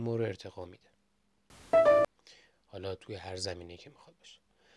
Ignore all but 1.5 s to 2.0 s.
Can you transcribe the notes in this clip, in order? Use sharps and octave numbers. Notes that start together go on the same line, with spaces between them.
E5
D5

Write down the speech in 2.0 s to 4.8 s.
حالا توی هر زمینه که می‌خواد باشه.